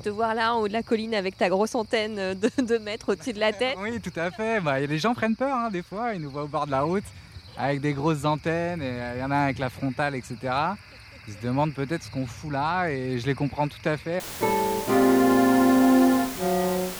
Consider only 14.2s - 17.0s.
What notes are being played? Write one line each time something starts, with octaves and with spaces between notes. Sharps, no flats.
A2 G3 A4
A#2 G#3 C4 F4 G4
F3 F#3